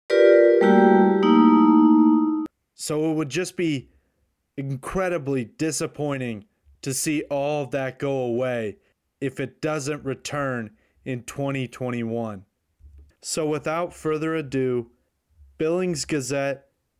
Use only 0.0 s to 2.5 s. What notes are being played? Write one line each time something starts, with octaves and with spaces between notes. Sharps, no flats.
F4 G4 A#4 B4 D5
G3 A3 A#3 E4 F#4 G4
A3 A#3 D#4 E4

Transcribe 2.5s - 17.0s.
So it would just be incredibly disappointing to see all of that go away if it doesn't return in 2021. So without further ado, Billings Gazette